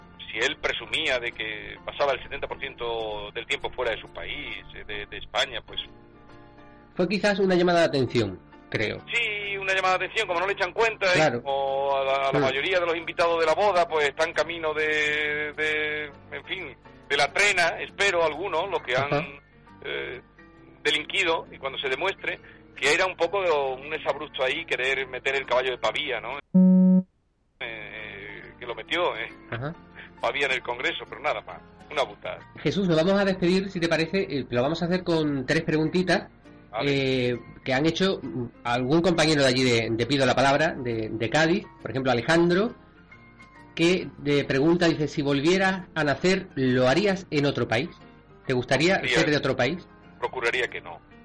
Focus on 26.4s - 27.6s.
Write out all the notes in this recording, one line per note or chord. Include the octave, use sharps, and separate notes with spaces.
F#3